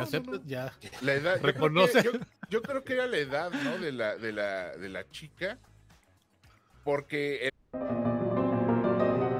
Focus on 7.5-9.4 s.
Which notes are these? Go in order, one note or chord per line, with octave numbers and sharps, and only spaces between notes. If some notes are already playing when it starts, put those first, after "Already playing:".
C4 D#5
D5
A#2 D#5
A#2 D5
F#3
D5
C4 C5
A#2
A#2 A#4
F#3 D5
C4 D#5
D#5
C3
F#5